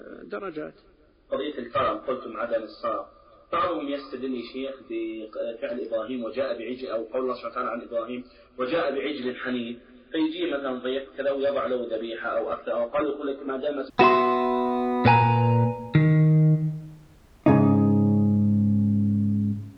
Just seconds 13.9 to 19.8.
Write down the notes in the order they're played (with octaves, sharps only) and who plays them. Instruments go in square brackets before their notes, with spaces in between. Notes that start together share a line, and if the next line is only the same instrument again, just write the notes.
[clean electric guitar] B3 F#4 E5 C6
A#2 B4 G#5 A#5
D#3
[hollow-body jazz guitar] G#2 C#3 D#4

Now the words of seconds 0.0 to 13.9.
درجات. قضية الكرم قلتم عدم الصرف. بعضهم يستدل شيخ بفعل إبراهيم وجاء بعجل أو قول الله سبحانه وتعالى عن إبراهيم وجاء بعجل حنيف. فيجي مثلا ضيف كذا ويضع له ذبيحة أو أكثر أو قال يقول لك ما دامت